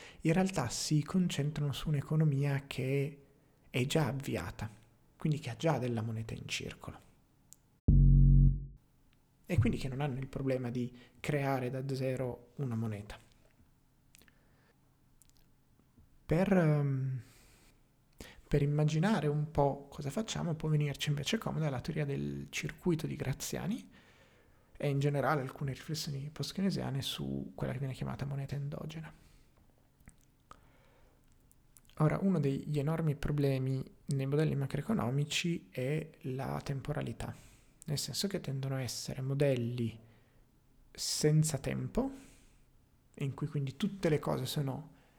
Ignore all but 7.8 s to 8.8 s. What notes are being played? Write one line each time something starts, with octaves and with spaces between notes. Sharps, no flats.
F#1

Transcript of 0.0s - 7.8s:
in realtà si concentrano su un'economia che è già avviata, quindi che ha già della moneta in circolo.